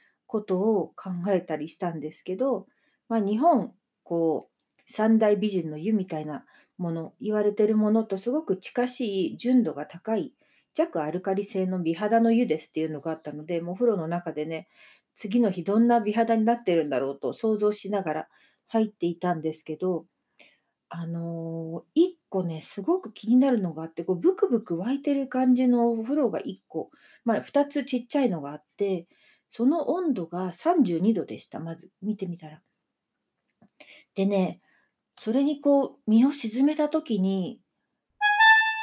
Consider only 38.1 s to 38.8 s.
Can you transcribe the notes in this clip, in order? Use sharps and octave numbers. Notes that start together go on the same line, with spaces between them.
G#5
A5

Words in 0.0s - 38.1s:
ことを考えたりしたんですけど、まあ日本、こう、三大美人の湯みたいなもの、言われてるものとすごく近しい純度が高い弱アルカリ性の美肌の湯ですっていうのがあったので、もうお風呂の中でね、次の日どんな美肌になってるんだろうと想像しながら入っていたんですけど、あのー、一個ね、すごく気になるのがあって、こうブクブク湧いてる感じのお風呂が一個、まあ二つちっちゃいのがあって、その温度が32度でした。まず見てみたら。でね、それにこう、身を沈めた時に、